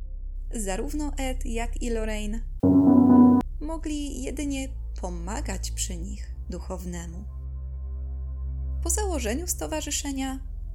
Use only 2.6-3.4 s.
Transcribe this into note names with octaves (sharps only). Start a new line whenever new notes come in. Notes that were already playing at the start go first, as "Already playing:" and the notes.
F#2
B3
B3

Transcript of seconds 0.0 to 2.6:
Zarówno Ed, jak i Lorraine